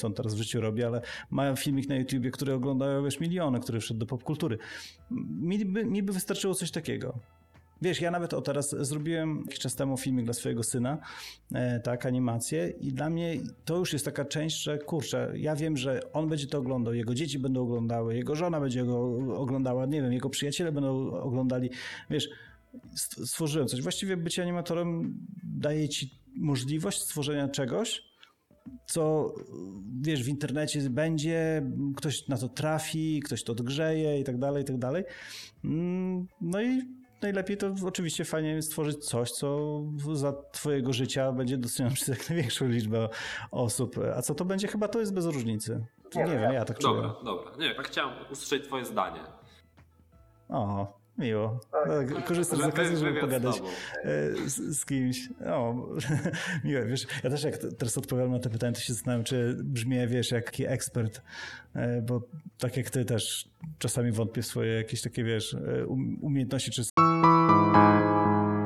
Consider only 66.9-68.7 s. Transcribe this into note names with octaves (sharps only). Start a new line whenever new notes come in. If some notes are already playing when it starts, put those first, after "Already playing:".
E3 C#6 E6
E3 B5 D6
G#2 B5 D6
G#2 G#5 B5
G#2
G#2